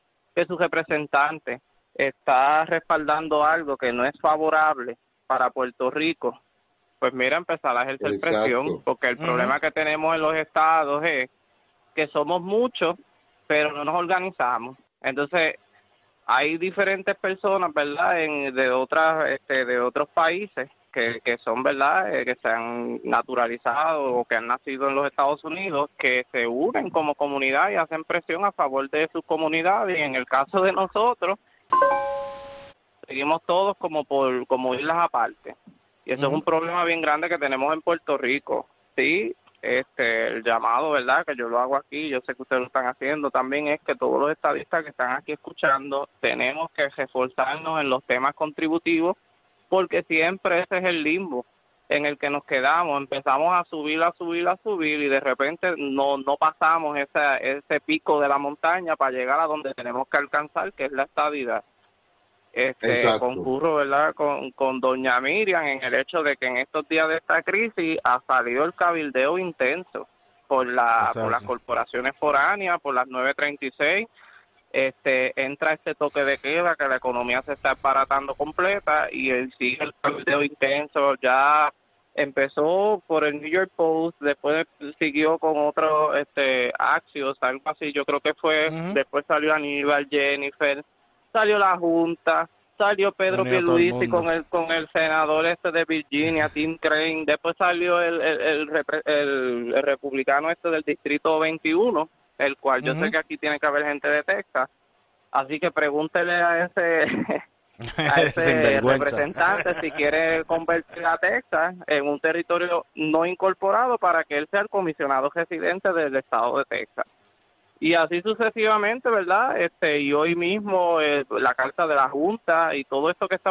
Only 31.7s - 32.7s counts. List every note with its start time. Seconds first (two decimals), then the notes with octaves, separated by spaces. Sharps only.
31.73 C6
31.82 C#5
31.91 G#5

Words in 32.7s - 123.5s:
seguimos todos como por como islas aparte. Y eso es un problema bien grande que tenemos en Puerto Rico. Sí, este el llamado, ¿verdad? Que yo lo hago aquí, yo sé que ustedes lo están haciendo también es que todos los estadistas que están aquí escuchando tenemos que reforzarnos en los temas contributivos porque siempre ese es el limbo en el que nos quedamos, empezamos a subir, a subir, a subir y de repente no, no pasamos ese, ese pico de la montaña para llegar a donde tenemos que alcanzar, que es la estabilidad. Este, Exacto. concurro, ¿verdad?, con, con doña Miriam en el hecho de que en estos días de esta crisis ha salido el cabildeo intenso por, la, por las corporaciones foráneas, por las 936, este entra este toque de queda que la economía se está baratando completa y el, sigue el cabildeo intenso ya empezó por el New York Post después siguió con otro este Axios algo así yo creo que fue después salió Aníbal Jennifer salió la Junta salió Pedro el Pierluisi con el con el senador este de Virginia Tim Crane después salió el el, el, republicano este del distrito 21 el cual yo sé que aquí tiene que haber gente de Texas así que pregúntele a ese a ese representante si quiere convertir a Texas en un territorio no incorporado para que él sea el comisionado residente del estado de Texas. Y así sucesivamente, ¿verdad? Este, y hoy mismo eh, la carta de la Junta y todo esto que está